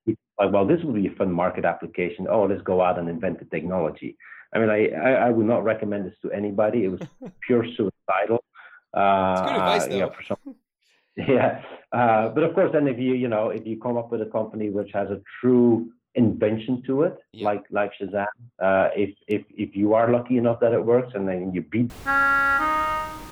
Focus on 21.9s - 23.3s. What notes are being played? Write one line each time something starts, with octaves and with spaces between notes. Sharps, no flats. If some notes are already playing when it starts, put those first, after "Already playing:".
C#4
D#4